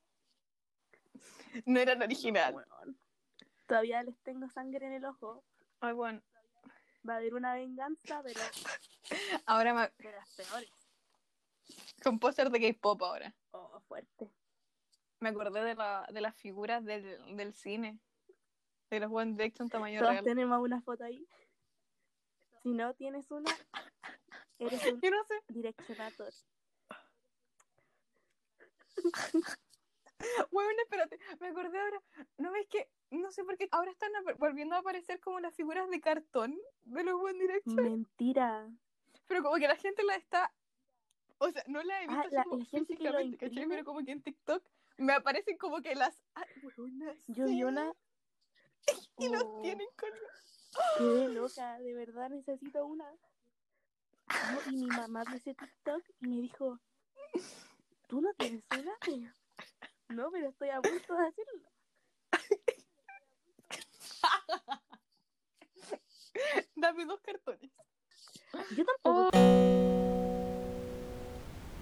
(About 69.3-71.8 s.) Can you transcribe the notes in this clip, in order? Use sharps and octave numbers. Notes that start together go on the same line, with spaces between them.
F#3 B3